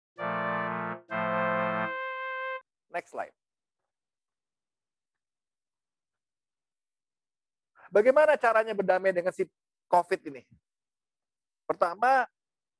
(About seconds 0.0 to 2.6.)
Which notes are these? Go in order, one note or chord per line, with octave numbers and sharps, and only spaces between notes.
A#2 F3 A3 D5
A2 F3 A3 C5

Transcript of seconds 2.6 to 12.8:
Next slide. Bagaimana caranya berdamai dengan si COVID ini? Pertama,